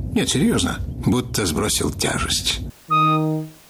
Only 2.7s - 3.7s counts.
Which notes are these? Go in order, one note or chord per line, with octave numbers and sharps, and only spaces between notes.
D#3 D#6